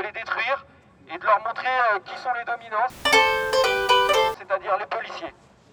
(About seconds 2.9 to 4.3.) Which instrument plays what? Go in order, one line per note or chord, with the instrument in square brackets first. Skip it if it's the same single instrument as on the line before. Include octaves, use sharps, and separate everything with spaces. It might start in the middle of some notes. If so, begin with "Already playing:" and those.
[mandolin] D5
A4 C5
C5
G4 B4
G4 B4
D5
A4 C5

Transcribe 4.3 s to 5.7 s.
c'est-à-dire les policiers.